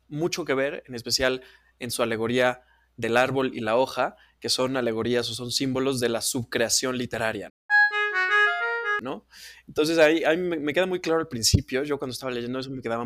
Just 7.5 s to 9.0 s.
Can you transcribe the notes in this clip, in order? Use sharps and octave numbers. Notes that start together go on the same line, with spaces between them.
G#5
G#4
F#4
G#4
F5
A#4
G#4